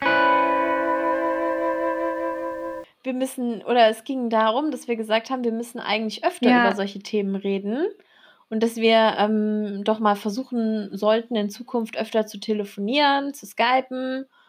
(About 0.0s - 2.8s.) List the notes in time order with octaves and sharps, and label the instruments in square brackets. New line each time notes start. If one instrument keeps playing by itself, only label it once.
[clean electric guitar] C#4 B4 [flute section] E4 C5 D5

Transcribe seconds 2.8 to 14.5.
wir müssen, oder es ging darum, dass wir gesagt haben, wir müssen eigentlich öfter ja. über solche Themen reden und dass wir ähm, doch mal versuchen sollten, in Zukunft öfter zu telefonieren, zu skypen.